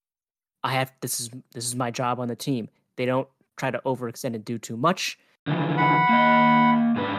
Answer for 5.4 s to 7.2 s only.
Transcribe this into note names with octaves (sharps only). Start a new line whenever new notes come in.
D3 E3 F3
F#5 B5
A#3 D#5
G#2 D4 B4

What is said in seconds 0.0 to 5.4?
I have this is this is my job on the team they don't try to overextend and do too much.